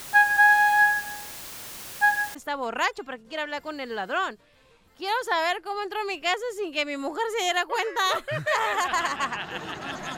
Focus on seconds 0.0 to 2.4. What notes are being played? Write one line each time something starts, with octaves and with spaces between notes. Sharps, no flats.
G#5
G#5
G#5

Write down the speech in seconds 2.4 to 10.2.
está borracho, ¿para qué quiere hablar con el ladrón? Quiero saber cómo entró a mi casa sin que mi mujer se diera cuenta.